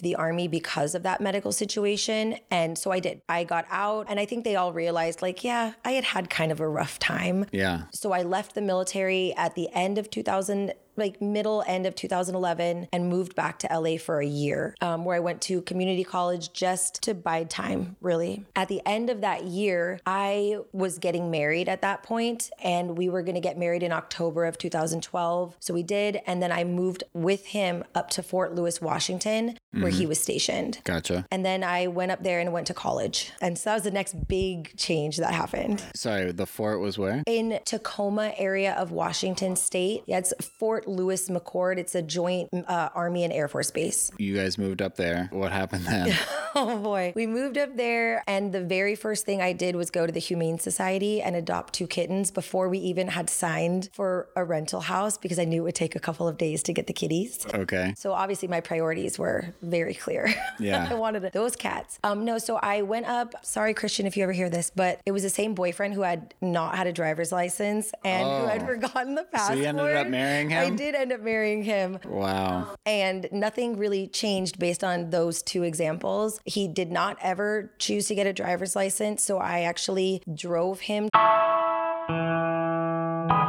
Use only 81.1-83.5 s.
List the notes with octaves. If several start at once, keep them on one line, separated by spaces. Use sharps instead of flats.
E4 E5 A5 C#6 E6
E3
D3 G#3 G5 B5 D#6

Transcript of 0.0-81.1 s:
the army because of that medical situation. And so I did. I got out and I think they all realized like, yeah, I had had kind of a rough time. Yeah. So I left the military at the end of 2000 like middle end of 2011 and moved back to LA for a year um, where I went to community college just to bide time really. At the end of that year, I was getting married at that point and we were going to get married in October of 2012. So we did and then I moved with him up to Fort Lewis, Washington where he was stationed. Gotcha. And then I went up there and went to college. And so that was the next big change that happened Sorry, the fort was where? in Tacoma area of Washington State. Yeah, it's Fort Lewis McChord. It's a joint uh, Army and Air Force base. You guys moved up there. What happened then? Oh boy. We moved up there, and the very first thing I did was go to the Humane Society and adopt two kittens before we even had signed for a rental house because I knew it would take a couple of days to get the kitties. okay. So obviously my priorities were very clear. Yeah. I wanted those cats. Um, no, so I went up. Sorry, Christian, if you ever hear this, but it was the same boyfriend who had not had a driver's license and who had Oh. forgotten the passport. So you ended up marrying him? I did end up marrying him. Wow. And nothing really changed based on those two examples. He did not ever choose to get a driver's license, so I actually drove him